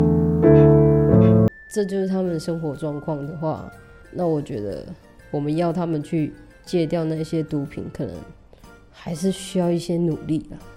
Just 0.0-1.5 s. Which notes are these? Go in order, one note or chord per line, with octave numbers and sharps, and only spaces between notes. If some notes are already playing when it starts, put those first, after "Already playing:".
Already playing: E2 D3 A3
D2 D3 A3 E4 A4
A2 F3 A3